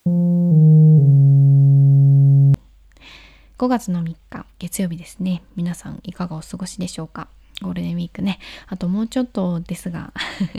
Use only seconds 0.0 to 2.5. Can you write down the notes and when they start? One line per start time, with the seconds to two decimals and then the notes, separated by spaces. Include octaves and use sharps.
0.06 F3
0.51 D#3
0.98 C#3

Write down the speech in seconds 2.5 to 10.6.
5月の3日、月曜日ですね。皆さんいかがお過ごしでしょうか？ゴールデンウィークね。あともうちょっとですが、